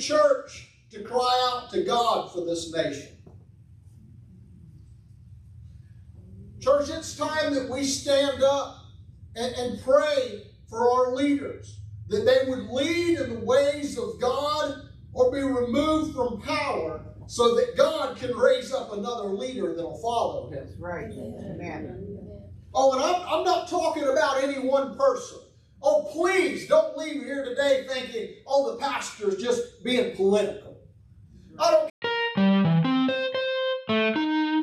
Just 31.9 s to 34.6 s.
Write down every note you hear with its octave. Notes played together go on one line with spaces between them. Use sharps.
A#4
G3
E3
C4
C5
C5
A3
D#4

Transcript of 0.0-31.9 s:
church to cry out to God for this nation. Church, it's time that we stand up and, and pray for our leaders, that they would lead in the ways of God or be removed from power so that God can raise up another leader that'll follow him. That's right. Amen. Oh, and I'm, I'm not talking about any one person. Oh, please don't leave here today thinking, oh, the pastor's just being political. I don't